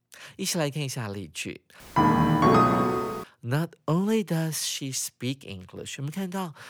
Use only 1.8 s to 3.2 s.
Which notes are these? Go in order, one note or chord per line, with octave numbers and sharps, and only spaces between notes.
E1 D#2 D#3 B5
C#2 B2 F#3 A3 C#6
D#6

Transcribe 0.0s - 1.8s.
一起来看一下例句。